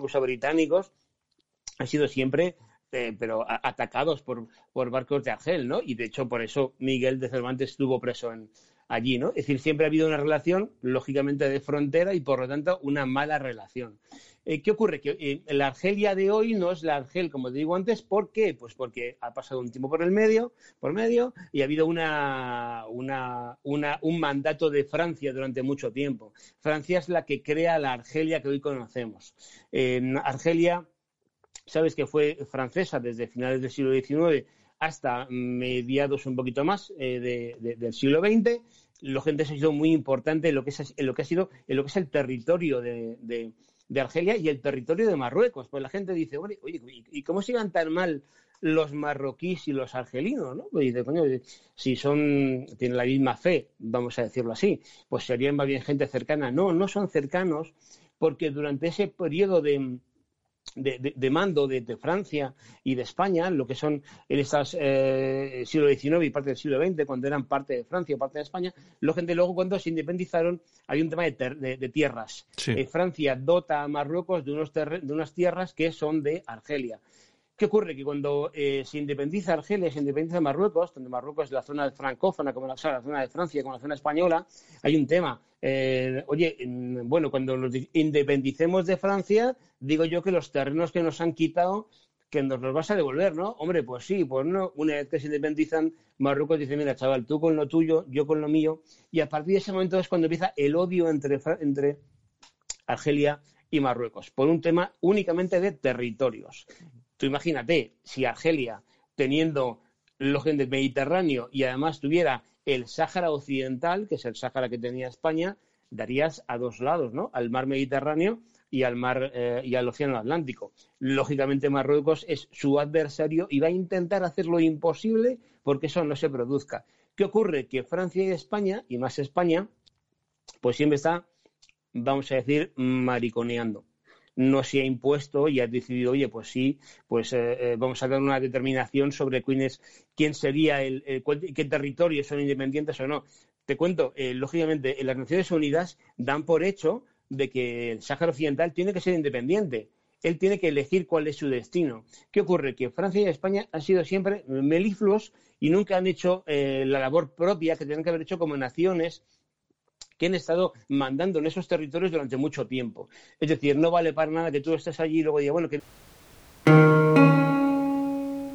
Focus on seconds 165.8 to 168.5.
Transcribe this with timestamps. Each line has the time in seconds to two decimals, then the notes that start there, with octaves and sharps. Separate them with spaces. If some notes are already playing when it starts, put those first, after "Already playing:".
166.67 D#3
167.16 C#4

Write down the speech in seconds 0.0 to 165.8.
incluso británicos, han sido siempre eh, pero atacados por, por barcos de Argel, ¿no? Y de hecho por eso Miguel de Cervantes estuvo preso en, allí, ¿no? Es decir, siempre ha habido una relación, lógicamente, de frontera y por lo tanto una mala relación. Eh, ¿Qué ocurre? Que eh, la Argelia de hoy no es la Argel, como te digo antes, ¿por qué? Pues porque ha pasado un tiempo por el medio, por medio, y ha habido una, una, una, un mandato de Francia durante mucho tiempo. Francia es la que crea la Argelia que hoy conocemos. En Argelia sabes que fue francesa desde finales del siglo XIX hasta mediados un poquito más eh, de- de- del siglo XX. Lo gente ha sido muy importante en lo que es, en lo que ha sido, en lo que es el territorio de, de- de Argelia y el territorio de Marruecos. Pues la gente dice, oye, oye, ¿y cómo se tan mal los marroquíes y los argelinos? ¿no? Pues dice, coño, si son, tienen la misma fe, vamos a decirlo así, pues serían más bien gente cercana. No, no son cercanos porque durante ese periodo de, de, de, mando de, de, Francia y de España, lo que son en estas eh, siglo XIX y parte del siglo XX, cuando eran parte de Francia o parte de España, lo gente luego cuando se independizaron hay un tema de, de tierras. Sí. Eh, Francia dota a Marruecos de, unos de unas tierras que son de Argelia. ¿Qué ocurre? Que cuando eh, se independiza Argelia, se independiza Marruecos, donde Marruecos es la zona francófona, como la zona de Francia, como la zona española, hay un tema. Eh, oye, bueno, cuando nos independicemos de Francia, digo yo que los terrenos que nos han quitado, que nos los vas a devolver, ¿no? Hombre, pues sí, pues no. Una vez que se independizan, Marruecos dice, mira, chaval, tú con lo tuyo, yo con lo mío. Y a partir de ese momento es cuando empieza el odio entre, entre Argelia y Marruecos, por un tema únicamente de territorios. Tú imagínate, si Argelia, teniendo los del Mediterráneo y además tuviera el Sáhara Occidental, que es el Sáhara que tenía España, darías a dos lados, ¿no? Al mar Mediterráneo y al mar eh, y al Océano Atlántico. Lógicamente Marruecos es su adversario y va a intentar hacer lo imposible porque eso no se produzca. ¿Qué ocurre? Que Francia y España, y más España, pues siempre está, vamos a decir, mariconeando no se ha impuesto y ha decidido, oye, pues sí, pues eh, eh, vamos a dar una determinación sobre quién, es, quién sería el, el, qué territorios son independientes o no. Te cuento, eh, lógicamente, en las Naciones Unidas dan por hecho de que el Sáhara Occidental tiene que ser independiente. Él tiene que elegir cuál es su destino. ¿Qué ocurre? Que Francia y España han sido siempre melifluos y nunca han hecho eh, la labor propia que tienen que haber hecho como naciones que han estado mandando en esos territorios durante mucho tiempo. Es decir, no vale para nada que tú estés allí y luego digas, bueno, que